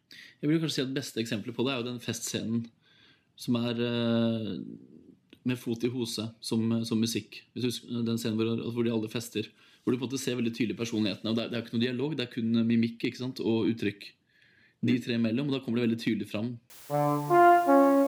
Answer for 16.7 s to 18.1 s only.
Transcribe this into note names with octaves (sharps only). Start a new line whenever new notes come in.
D3
F4
C#4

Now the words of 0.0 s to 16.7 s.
Jeg vil kanskje si at Beste eksempelet på det er jo den festscenen som er eh, med fot i hose som, som musikk. Den scenen hvor, hvor de alle fester. Hvor du på en måte ser veldig tydelig personlighetene. og Det er, det er ikke noe dialog, det er kun mimikk og uttrykk. De tre imellom. Og da kommer det veldig tydelig fram,